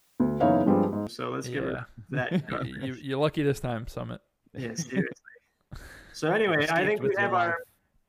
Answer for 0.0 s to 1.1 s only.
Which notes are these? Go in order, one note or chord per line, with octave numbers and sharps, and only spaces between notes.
D2
F#1 E2 D#4 E4 C#5 F5
G2 F3 G3 G#3 C4 D4
G#2